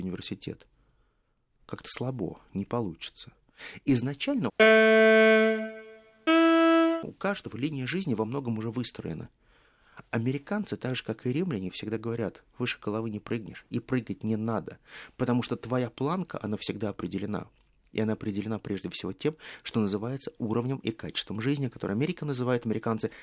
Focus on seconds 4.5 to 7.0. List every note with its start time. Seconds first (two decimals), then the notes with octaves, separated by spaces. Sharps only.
4.60 A3
6.27 E4